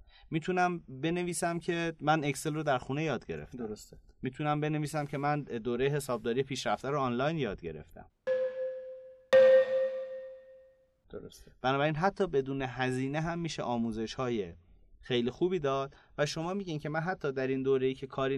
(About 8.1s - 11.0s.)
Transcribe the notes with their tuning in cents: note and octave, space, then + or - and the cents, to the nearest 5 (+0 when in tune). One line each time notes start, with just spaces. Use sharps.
C5 -15
C5 +10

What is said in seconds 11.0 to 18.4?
درسته. بنابراین حتی بدون هزینه هم میشه آموزش های خیلی خوبی داد و شما میگین که من حتی در این دوره ای که کاری